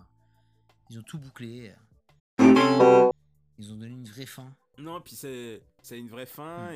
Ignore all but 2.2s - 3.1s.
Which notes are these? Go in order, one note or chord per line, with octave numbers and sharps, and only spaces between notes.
A2 C4 D#4 G4
C3 C#4 A4 C6
B2 G3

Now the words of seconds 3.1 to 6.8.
Ils ont donné une vraie fin. Non, puis c'est c'est une vraie fin Mm.